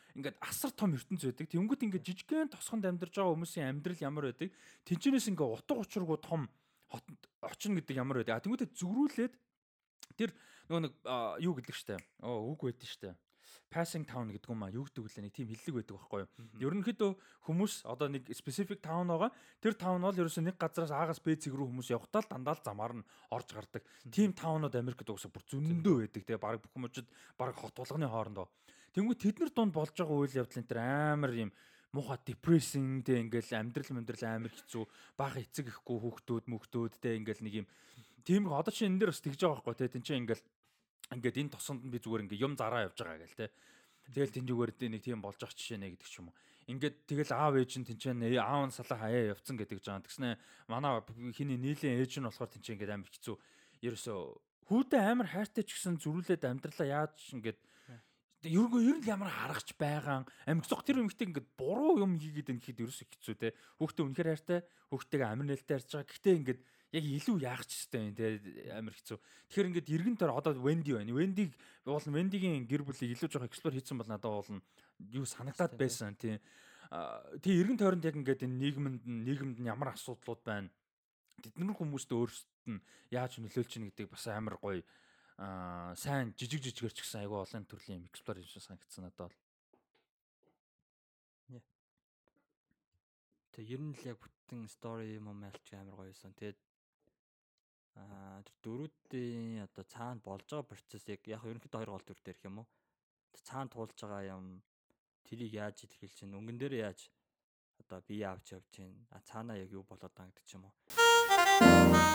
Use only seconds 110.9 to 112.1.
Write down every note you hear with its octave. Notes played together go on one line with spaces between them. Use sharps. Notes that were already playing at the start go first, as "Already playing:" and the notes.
A#4
G4
F4
G4
F2 D#3 G3 A#3 F4
D#4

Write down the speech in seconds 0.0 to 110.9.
ингээд асар том ертөнц байдаг. Тэнгүүт ингээд жижигхэн тосгонд амьдарч байгаа хүмүүсийн амьдрал ямар байдаг? Тэнчнээс ингээд утга учиргүй том хотод очно гэдэг ямар байдаг. А тэнгүүтээ зүгрүүлээд тэр нөгөө нэг юу гэдэг штэ. Оо үг байдэн штэ passing town гэдэг юм аа юу гэдэг вэ нэг тийм хиллэг байдаг байхгүй юу. Ерөнхийдөө хүмүүс одоо нэг specific town байгаа. Тэр town бол ерөөсөө нэг газараас аагаас Б зэг рүү хүмүүс явхтаа л дандаа л замаар нь орж гардаг. Тийм townуд Америкт уусаа бүр зөндөө байдаг те баг бүх хүмүүжид баг хот болгоны хоорондоо. Тэнгүү тэднэр дунд болж байгаа үйл явдлын тэр амар юм муха depressing те ингээл амьдрал амьдрал амар хэцүү бага эцэг ихгүй хүүхдүүд мөхтүүд те ингээл нэг юм тийм одоо чи энэ дээр бас тэгж байгаа байхгүй те тэн чинь ингээл ингээд энэ тосонд би зүгээр ингээд юм зараа явж байгаа гэл те. Тэгэл тэнжүүгээр нэг тийм болж ах жишээ нэ гэдэг ч юм уу. Ингээд тэгэл аав ээж нь тэнцэн аав нь салаа хаяа явцсан гэдэг жаа. Тэгснэ манай хиний нийлэн ээж нь болохоор тэнцэн ингээд амар хэцүү. Ерөөсөө хүүдээ амар хайртай ч гэсэн зөрүүлээд амьдралаа яаж ингээд ергөө ер нь ямар харагч байгаа амиг зөх тэр юмхтэй ингээд буруу юм хийгээд энэ гэхэд ерөөсөө хэцүү те. Хүүхдээ үнэхээр хайртай, хүүхдтэйгээ амар нээлттэй харж байгаа. Гэхдээ ингээд яг илүү яах ч гэсэн те амар хэцүү. Тэгэхээр ингээд эргэн төр одоо Wendy байна. Wendy бол Wendy-гийн гэр бүлийг илүү жоох explore хийсэн бол надад бол юу санагдаад байсан тийм. Тэгээ эргэн тойронд яг ингээд энэ нийгэмд нийгэмд нь ямар асуудлууд байна. Тэднэр хүмүүст өөрсдөд нь яаж нөлөөлж чинь гэдэг бас амар гоё аа сайн жижиг жижигэр ч гэсэн айгүй олон төрлийн explore хийж санагдсан надад бол. Тэгээ ер нь л яг бүтэн story момент амар гоё байсан. Тэгээд Аа дөрүүдийн одоо цаана болж байгаа процесс яг ерөнхийдөө хоёр гол төр дээр их юм уу? Цаана туулж байгаа юм тэрийг яаж илэрхийлж чинь өнгөн дээр яаж одоо бие авч явж чинь а цаанаа яг юу болоод байгаа гэдэг ч юм уу.